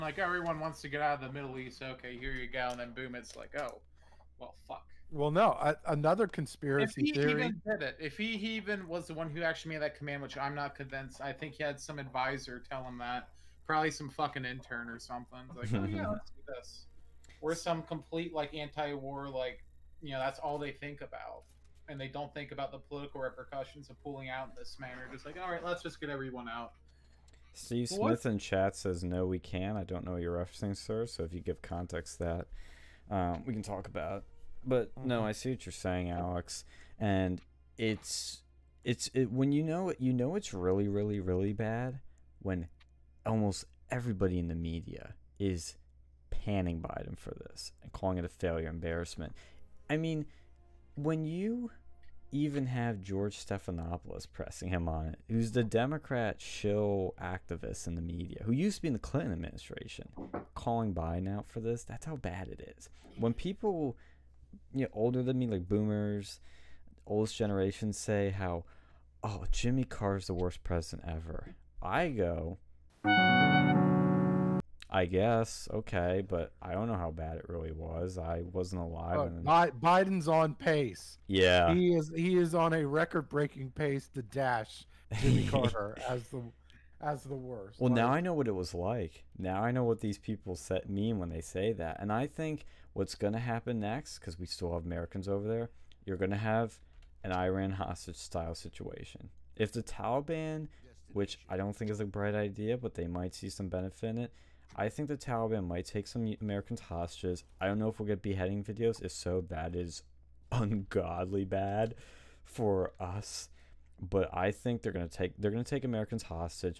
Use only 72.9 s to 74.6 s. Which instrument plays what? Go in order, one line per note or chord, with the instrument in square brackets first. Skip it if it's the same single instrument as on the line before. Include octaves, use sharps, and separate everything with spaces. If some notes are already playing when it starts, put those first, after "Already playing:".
[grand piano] G#2 [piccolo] F#5
[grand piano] F#2
B2
D3
D3
B2
F#2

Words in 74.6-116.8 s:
I guess okay, but I don't know how bad it really was. I wasn't alive. Look, and- Bi- Biden's on pace. yeah, He is he is on a record-breaking pace to dash Jimmy Carter as the as the worst. Well, now I know what it was like. Now I know what these people set mean when they say that. And I think what's going to happen next, because we still have Americans over there, you're going to have an Iran hostage style situation. If the Taliban, which I don't think is a bright idea, but they might see some benefit in it, I think the Taliban might take some Americans hostages. I don't know if we'll get beheading videos. If so, that is ungodly bad for us but I think they're gonna take they're gonna take Americans hostage.